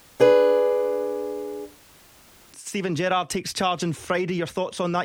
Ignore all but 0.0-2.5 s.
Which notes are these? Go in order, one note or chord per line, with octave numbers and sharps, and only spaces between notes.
D4 G#4 B4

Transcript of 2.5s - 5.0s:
Steven Gerrard takes charge on Friday. Your thoughts on that?